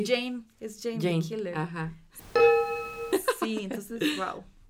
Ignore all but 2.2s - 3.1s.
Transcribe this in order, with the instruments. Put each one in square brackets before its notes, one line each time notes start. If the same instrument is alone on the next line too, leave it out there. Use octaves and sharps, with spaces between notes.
[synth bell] A#4